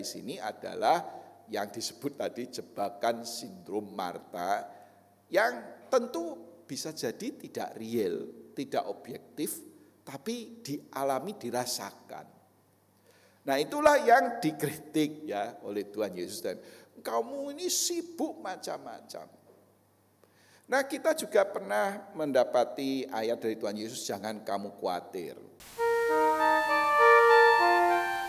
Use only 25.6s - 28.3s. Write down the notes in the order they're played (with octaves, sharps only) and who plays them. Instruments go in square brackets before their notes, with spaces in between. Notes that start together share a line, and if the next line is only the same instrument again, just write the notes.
[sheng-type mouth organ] A#4
D#4
A5
D5
A#4
A5
F4
G5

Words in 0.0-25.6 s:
sini adalah yang disebut tadi jebakan sindrom Marta yang tentu bisa jadi tidak real, tidak objektif, tapi dialami, dirasakan. Nah itulah yang dikritik ya oleh Tuhan Yesus dan kamu ini sibuk macam-macam. Nah kita juga pernah mendapati ayat dari Tuhan Yesus jangan kamu khawatir.